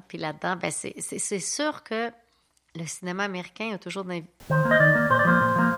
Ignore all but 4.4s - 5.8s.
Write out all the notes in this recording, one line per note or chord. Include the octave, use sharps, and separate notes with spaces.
D#3 C5
A#3
D#5
D#3 D5
A#3
A#2 C5
D5
F3 A#3 C5
A#2
F3 A#3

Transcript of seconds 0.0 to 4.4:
Puis là-dedans, ben c'est c'est- sûr que le cinéma américain a toujours dé-